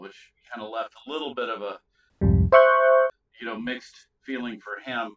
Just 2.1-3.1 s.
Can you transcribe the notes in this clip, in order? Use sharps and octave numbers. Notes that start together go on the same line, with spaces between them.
C2 F2 G#2 G3
C5 E5 C#6 F#6 G6